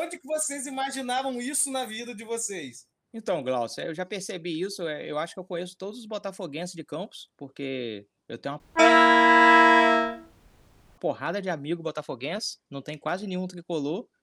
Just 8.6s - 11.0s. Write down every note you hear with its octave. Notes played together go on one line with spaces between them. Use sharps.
A#3 E4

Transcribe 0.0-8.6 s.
Onde que vocês imaginavam isso na vida de vocês? Então, Glaucio, eu já percebi isso. É, eu acho que eu conheço todos os botafoguenses de Campos, porque eu tenho uma